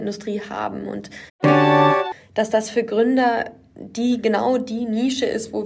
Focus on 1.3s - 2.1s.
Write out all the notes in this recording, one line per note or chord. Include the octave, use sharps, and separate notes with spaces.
D3 C#4 F#4 G4 C#5 D5 A5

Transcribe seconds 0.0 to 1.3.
Industrie haben und